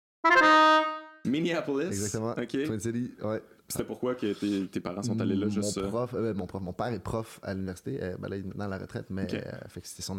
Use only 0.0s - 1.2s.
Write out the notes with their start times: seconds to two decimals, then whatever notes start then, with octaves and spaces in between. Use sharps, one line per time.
0.24 E4
0.30 F4
0.36 C5
0.41 D#4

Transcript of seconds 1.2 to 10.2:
Minneapolis? Exactement. Ok. Twin City, ouais. C'était pourquoi que tes, tes parents sont allés là Mon juste. euh, prof, euh, mon prof, mon père est prof à l'université. euh, ben là, il est maintenant à la retraite, mais euh, fait que c'était son